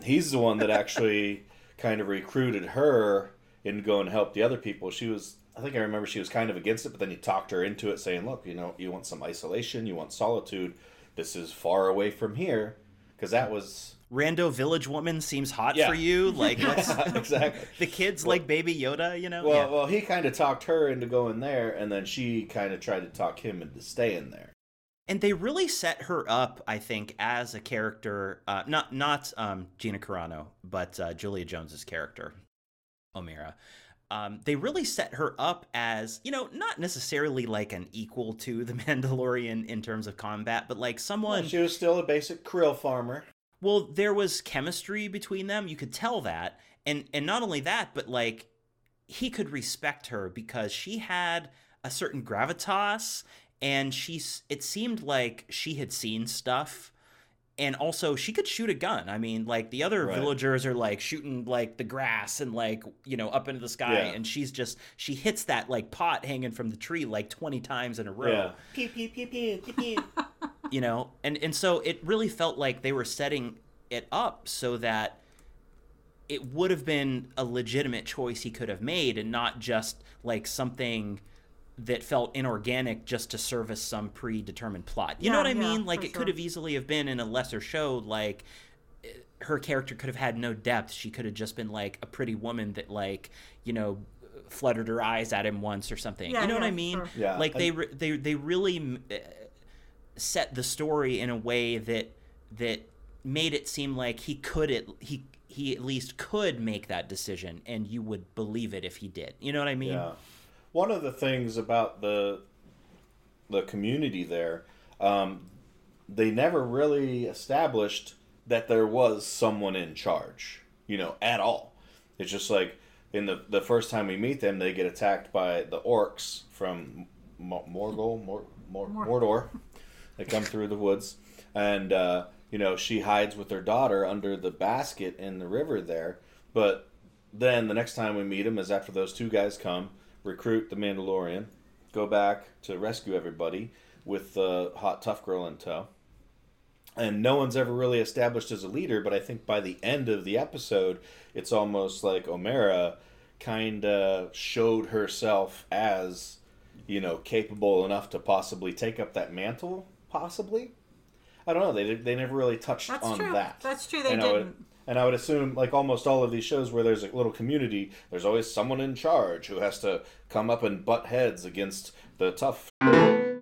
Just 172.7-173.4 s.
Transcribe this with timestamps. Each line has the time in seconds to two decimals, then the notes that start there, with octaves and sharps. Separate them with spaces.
172.81 C3
172.87 A#3
172.93 E3
172.99 A3
173.05 B3